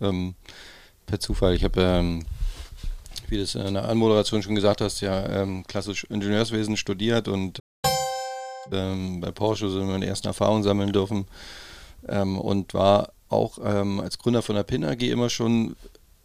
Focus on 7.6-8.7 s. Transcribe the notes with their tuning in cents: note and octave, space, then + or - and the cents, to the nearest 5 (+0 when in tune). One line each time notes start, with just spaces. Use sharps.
C5 +0 G5 -15